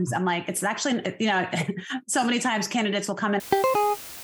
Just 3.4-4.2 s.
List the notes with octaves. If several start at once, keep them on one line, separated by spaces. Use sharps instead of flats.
G4
C5
G#4